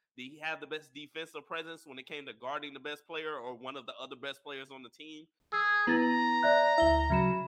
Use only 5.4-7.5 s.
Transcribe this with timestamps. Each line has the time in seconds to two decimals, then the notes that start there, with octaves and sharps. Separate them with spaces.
5.53 G#4 E6
5.87 B3 E4 A#5 A6
6.43 D5 E5 F#6
6.78 D2 E4 E5 G7
7.10 C#3 F#3 E5 B5 E7